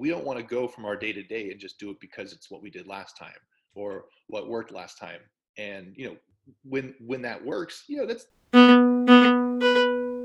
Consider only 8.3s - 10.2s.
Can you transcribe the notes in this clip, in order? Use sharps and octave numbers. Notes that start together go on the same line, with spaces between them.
B3
B3
B4